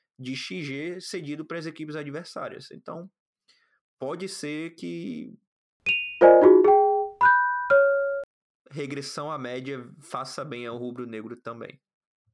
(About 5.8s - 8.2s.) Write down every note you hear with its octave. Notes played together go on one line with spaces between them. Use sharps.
D#7 F7
F4 A#4 C5 D5 D#5 G#5
D#4 F4 F#4 G#4
G#4 G5
B5 F#6 G6
C#5 F6